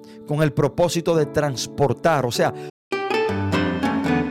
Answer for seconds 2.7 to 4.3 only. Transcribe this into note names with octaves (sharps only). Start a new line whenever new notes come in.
G4
G#4 A4
G2
F2 G3 D4 C5 C6
A3 C#4
E2 D3 B3